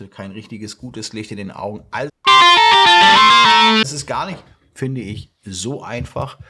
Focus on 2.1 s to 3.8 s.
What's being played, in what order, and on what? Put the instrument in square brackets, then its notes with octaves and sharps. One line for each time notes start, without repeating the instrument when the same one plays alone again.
[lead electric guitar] G4 [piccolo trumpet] C6
[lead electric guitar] F4
[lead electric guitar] A4 [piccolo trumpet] A#5
[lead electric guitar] G4
[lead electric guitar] F4 [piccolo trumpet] A5
[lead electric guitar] G3
A#3
[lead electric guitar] A3 [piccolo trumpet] C6
[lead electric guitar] A#3
[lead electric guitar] A3 [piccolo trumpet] A#5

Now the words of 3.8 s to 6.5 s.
es ist gar nicht, finde ich, so einfach.